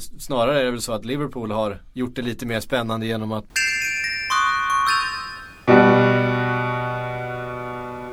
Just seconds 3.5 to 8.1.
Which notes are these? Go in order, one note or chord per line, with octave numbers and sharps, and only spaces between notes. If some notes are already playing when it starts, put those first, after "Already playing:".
G6 A6 C7 D7 E7 F7
D7 D#7
A#6
C6 C#6 D#6 F#6
C#6
E6 G6 A6 D#7 F7
B2 G3 F#4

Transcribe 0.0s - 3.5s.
snarare är det väl så att Liverpool har gjort det lite mer spännande genom att